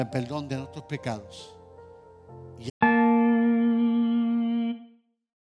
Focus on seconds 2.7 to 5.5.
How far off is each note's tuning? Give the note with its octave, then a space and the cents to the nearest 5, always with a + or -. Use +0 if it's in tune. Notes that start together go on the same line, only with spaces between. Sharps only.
A#3 +0 A5 -15